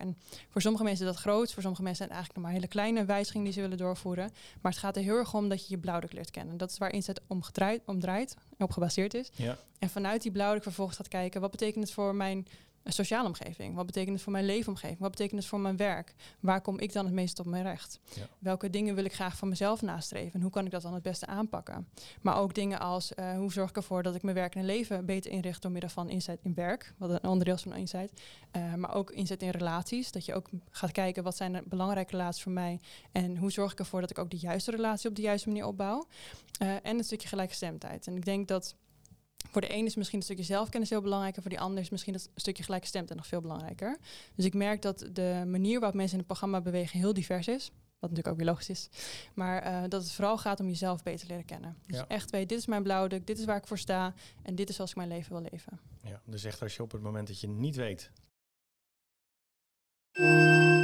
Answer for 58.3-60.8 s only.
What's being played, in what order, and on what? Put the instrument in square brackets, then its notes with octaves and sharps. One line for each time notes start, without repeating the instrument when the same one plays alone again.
[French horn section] D#3 F4 [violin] G6 E7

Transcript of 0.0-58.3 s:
En voor sommige mensen is dat groot, voor sommige mensen zijn het eigenlijk nog maar hele kleine wijzigingen die ze willen doorvoeren. Maar het gaat er heel erg om dat je je blauwdruk leert kennen. Dat is waar Inzet om, gedraaid, om draait en op gebaseerd is. Ja, En vanuit die blauwdruk vervolgens gaat kijken, wat betekent het voor mijn eh, sociale omgeving? Wat betekent het voor mijn leefomgeving? Wat betekent het voor mijn werk? Waar kom ik dan het meest op mijn recht? Ja. Welke dingen wil ik graag voor mezelf nastreven? En hoe kan ik dat dan het beste aanpakken? Maar ook dingen als, eh, hoe zorg ik ervoor dat ik mijn werk en leven beter inricht door middel van inzet in werk, wat een onderdeel is van inzet. Eh, maar ook inzet in relaties, dat je ook gaat kijken, wat zijn de belangrijke relaties voor mij? En hoe zorg ik ervoor dat ik ook de juiste relatie op de juiste manier opbouw? Eh, en een stukje gelijkgestemdheid. En ik denk dat voor de ene is misschien een stukje zelfkennis heel belangrijk. En voor die ander is misschien dat stukje gelijkgestemdheid nog veel belangrijker. Dus ik merk dat de manier waarop mensen in het programma bewegen heel divers is. Wat natuurlijk ook weer logisch is. Maar eh, dat het vooral gaat om jezelf beter leren kennen. Dus Ja. echt weet, dit is mijn blauwdruk, dit is waar ik voor sta. En dit is zoals ik mijn leven wil leven. ja, dus echt als je op het moment dat je niet weet